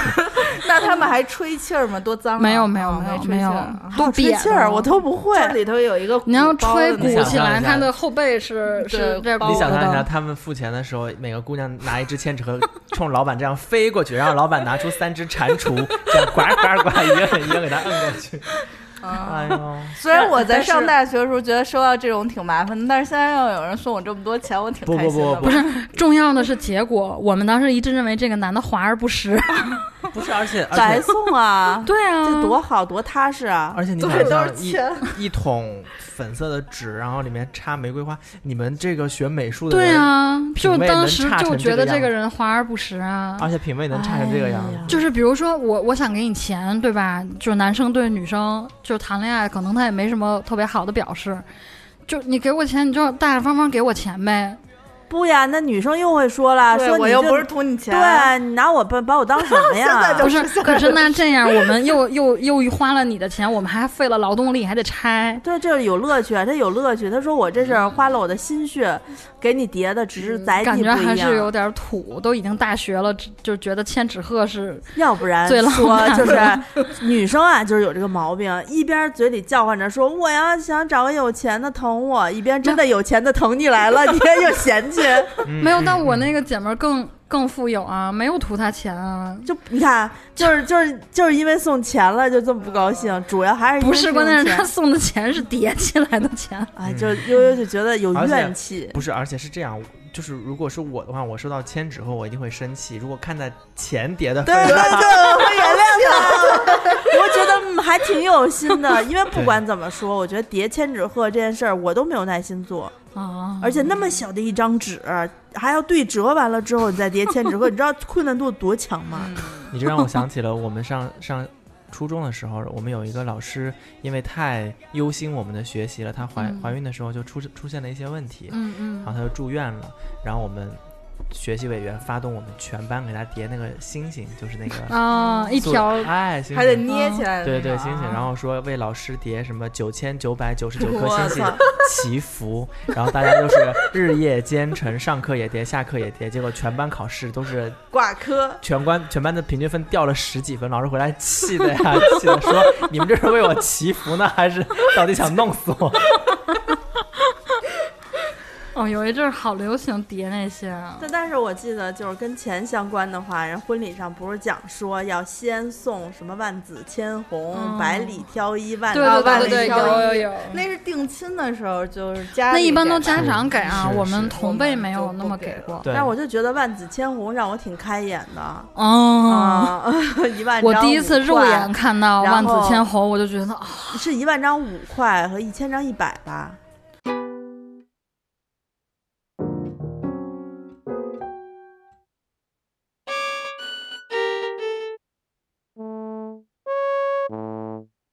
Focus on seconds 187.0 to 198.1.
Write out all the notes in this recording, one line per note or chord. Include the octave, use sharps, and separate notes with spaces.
B3 G4 B4 G#5 B5
F2 G#2 B2 D3 F3 A#3
D#2 A#2
F#3 C4 C#4
A#3 B3 F#4 G#4 B4 C5
F#4 G5
C#5 D6
F#6
G4 A#4
A4
A3
C#5
A2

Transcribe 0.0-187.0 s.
那他们还吹气儿吗？多脏！没有没有没有没有，多憋气儿，我都不会。这里头有一个，你要吹鼓起来，他的后背是是这。你想象一下，他们付钱的时候，每个姑娘拿一支千纸鹤冲老板这样飞过去，然后老板拿出三只蟾蜍，这样呱呱呱，一个一个给他摁过去。哎呦！虽然我在上大学的时候觉得收到这种挺麻烦的，但是现在要有人送我这么多钱，我挺开心的。不是重要的是结果，我们当时一致认为这个男的华而不实。不是，而且 白送啊！对啊，这多好多踏实啊！而且你想象一一桶粉色的纸，然后里面插玫瑰花，你们这个学美术的对啊，就当时就觉得这个人华而不实啊！而且品味能差成这个样子，就是比如说我我想给你钱，对吧？就是男生对女生就谈恋爱，可能他也没什么特别好的表示，就你给我钱，你就大大方方给我钱呗。不呀，那女生又会说了，说我又不是图你钱，对你拿我把把我当什么呀？不是，可是那这样，我们 又又又花了你的钱，我们还费了劳动力，还得拆。对，这是有乐趣啊，他有乐趣。他说我这是花了我的心血给你叠的，只是载体感觉还是有点土，都已经大学了，就觉得千纸鹤是要不然说就是女生啊，就是有这个毛病，一边嘴里叫唤着说我要想找个有钱的疼我，一边真的有钱的疼你来了，你又嫌弃。没有，但我那个姐们儿更更富有啊，没有图他钱啊。就你看，就是就是就是因为送钱了，就这么不高兴。主要还是不是关键是他送的钱是叠起来的钱。哎，就悠悠就觉得有怨气。不是，而且是这样，就是如果是我的话，我收到千纸后，我一定会生气。如果看在钱叠的，对对对，我会原谅他。还挺有心的， 因为不管怎么说，我觉得叠千纸鹤这件事儿，我都没有耐心做。啊！而且那么小的一张纸，还要对折完了之后你再叠千纸鹤， 你知道困难度多强吗？你这让我想起了我们上上初中的时候，我们有一个老师，因为太忧心我们的学习了，她怀怀孕的时候就出出现了一些问题，嗯嗯，然后她就住院了，然后我们。学习委员发动我们全班给他叠那个星星，就是那个啊一条，哎，还得捏起来，对对星星，然后说为老师叠什么九千九百九十九颗星星祈福，然后大家都是日夜兼程，上课也叠，下课也叠，结果全班考试都是挂科，全班全班的平均分掉了十几分，老师回来气的呀，气的说你们这是为我祈福呢，还是到底想弄死我？哦，有一阵儿好流行叠那些啊。但但是我记得就是跟钱相关的话，人婚礼上不是讲说要先送什么万紫千红、百里挑一、万万里挑一，有有有。那是定亲的时候，就是家那一般都家长给啊，我们同辈没有那么给过。但是我就觉得万紫千红让我挺开眼的哦，一万。我第一次肉眼看到万紫千红，我就觉得啊，是一万张五块和一千张一百吧。